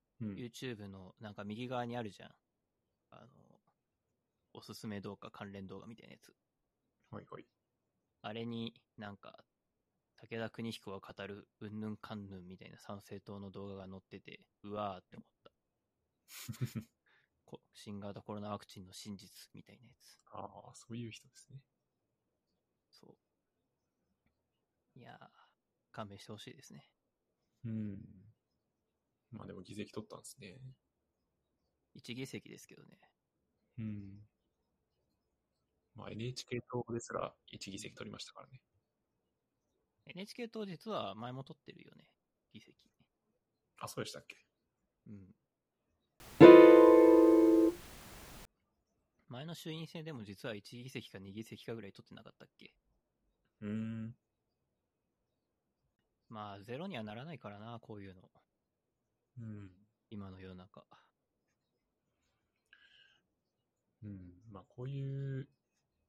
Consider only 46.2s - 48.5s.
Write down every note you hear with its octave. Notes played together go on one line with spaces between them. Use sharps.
E4 F4 A4 B4 C5 D#5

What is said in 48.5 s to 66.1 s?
前の衆院選でも実は1議席か2議席かぐらい取ってなかったっけ？うーん。まあ、ゼロにはならないからな、こういうの。うん。今の世の中。うん。まあこういう